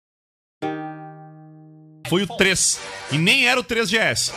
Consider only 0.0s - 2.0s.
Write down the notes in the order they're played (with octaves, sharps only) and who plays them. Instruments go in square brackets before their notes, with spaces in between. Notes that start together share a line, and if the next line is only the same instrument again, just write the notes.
[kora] D#3 G4